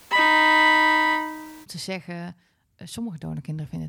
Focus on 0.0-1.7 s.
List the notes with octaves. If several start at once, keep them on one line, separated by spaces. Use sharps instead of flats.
D#4 B5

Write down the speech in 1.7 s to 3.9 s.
te zeggen, uh, sommige donorkinderen vinden